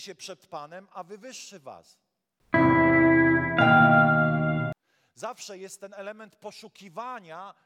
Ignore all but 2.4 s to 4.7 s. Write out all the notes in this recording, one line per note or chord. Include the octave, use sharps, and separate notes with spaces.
E2 C3 E4
D#2 B2 F5 G5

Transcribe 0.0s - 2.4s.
się przed Panem, a wywyższy was.